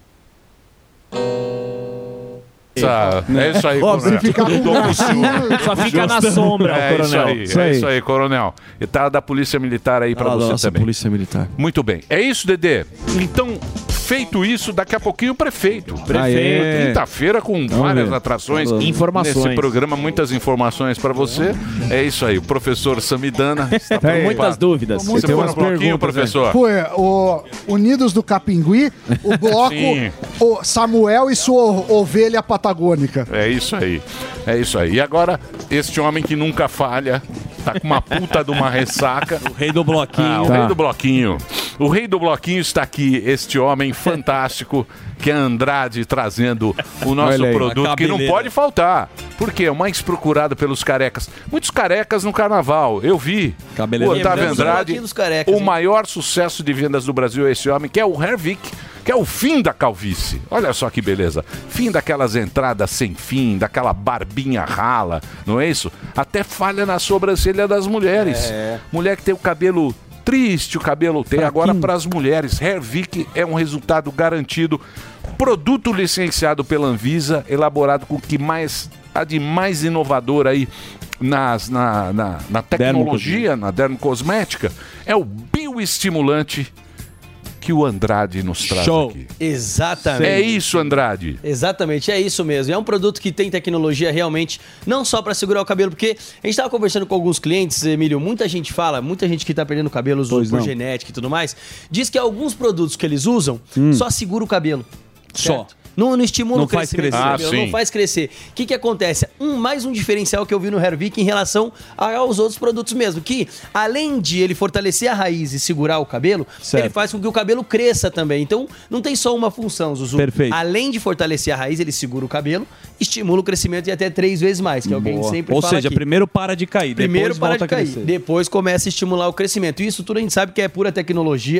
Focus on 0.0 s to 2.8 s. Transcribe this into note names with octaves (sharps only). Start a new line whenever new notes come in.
C2 B2 D#4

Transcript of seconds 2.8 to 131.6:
essa. É isso aí, Robert. coronel. Fica com o. Só fica na sombra, o é coronel. Isso aí, é isso aí, coronel. E tá da Polícia Militar aí pra Ah, da você nossa também. Polícia Militar. Muito bem. É isso, Dedê? Então, feito isso, daqui a pouquinho o prefeito. Prefeito. Aê. Quinta-feira com várias atrações. Informações. Nesse programa, muitas informações pra você. É isso aí. O professor Samidana está Tem preocupado. muitas dúvidas. Você no umas bloquinho, perguntas, professor? Foi o Unidos do Capingui, o bloco Sim. o Samuel e sua ovelha patagônica. É isso aí. É isso aí. E agora, este homem que nunca falha, tá com uma puta de uma ressaca. O rei do bloquinho. Ah, o Tá. rei do bloquinho. O rei do bloquinho está aqui, este homem fantástico, que é Andrade, trazendo o nosso aí, produto, que não pode faltar. Porque é o mais procurado pelos carecas. Muitos carecas no carnaval, eu vi. O Otávio Andrade, carecas, o hein? maior sucesso de vendas do Brasil é esse homem, que é o Hervik, que é o fim da calvície. Olha só que beleza. Fim daquelas entradas sem fim, daquela barbinha rala, não é isso? Até falha na sobrancelha das mulheres. É. Mulher que tem o cabelo triste, o cabelo tem. Agora para as mulheres, Hervik é um resultado garantido. Produto licenciado pela Anvisa, elaborado com o que mais há de mais inovador aí nas, na, na, na tecnologia, na dermocosmética, é o bioestimulante que o Andrade nos traz Show. aqui. Exatamente. É isso, Andrade. Exatamente, é isso mesmo. É um produto que tem tecnologia realmente, não só para segurar o cabelo, porque a gente estava conversando com alguns clientes, Emílio, muita gente fala, muita gente que está perdendo cabelo Pois por não. genética e tudo mais, diz que alguns produtos que eles usam só segura o cabelo. Só. Não, não estimula Não o faz crescimento do crescer. cabelo, Ah, não faz crescer. O que, que acontece? Um, mais um diferencial que eu vi no Hervik em relação aos outros produtos mesmo, que além de ele fortalecer a raiz e segurar o cabelo, Certo. ele faz com que o cabelo cresça também. Então, não tem só uma função, Zuzu. Perfeito. Além de fortalecer a raiz, ele segura o cabelo, estimula o crescimento e até três vezes mais, que é o que a gente sempre Ou fala seja, aqui. primeiro para de cair, Primeiro depois para volta de cair, a crescer. depois começa a estimular o crescimento. Isso tudo a gente sabe que é pura tecnologia.